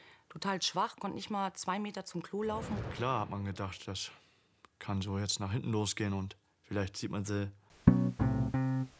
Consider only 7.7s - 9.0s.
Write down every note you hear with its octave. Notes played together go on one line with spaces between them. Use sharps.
B2 F#3 B3 C#4
B1 A2 C3
C3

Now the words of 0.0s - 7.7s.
total schwach, konnte nicht mal zwei Meter zum Klo laufen. Klar hat man gedacht, das kann so jetzt nach hinten losgehen und vielleicht sieht man sie